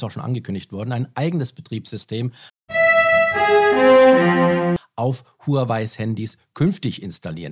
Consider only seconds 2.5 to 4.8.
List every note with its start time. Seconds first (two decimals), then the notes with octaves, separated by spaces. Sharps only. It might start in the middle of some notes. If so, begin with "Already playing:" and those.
2.73 E5
3.35 G#4
3.76 C4
4.17 F3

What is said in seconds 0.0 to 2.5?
auch schon angekündigt worden, ein eigenes Betriebssystem